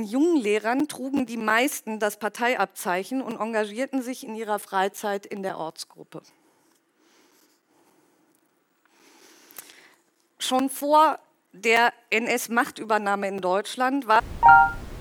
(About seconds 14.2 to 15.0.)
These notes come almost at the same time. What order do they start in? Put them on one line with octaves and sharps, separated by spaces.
A#5 G5 F6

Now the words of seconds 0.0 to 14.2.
jungen Lehrern trugen die meisten das Parteiabzeichen und engagierten sich in ihrer Freizeit in der Ortsgruppe. Schon vor der NS-Machtübernahme in Deutschland war